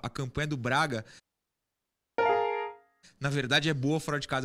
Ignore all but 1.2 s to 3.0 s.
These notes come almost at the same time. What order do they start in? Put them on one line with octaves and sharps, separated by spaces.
A#4 A5 F5 G#4 A#5